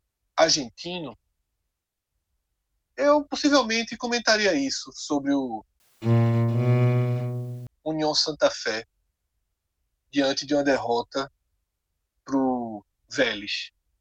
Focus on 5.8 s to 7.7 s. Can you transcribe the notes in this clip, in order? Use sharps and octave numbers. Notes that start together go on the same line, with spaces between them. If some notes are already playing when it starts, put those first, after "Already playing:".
A#2
B2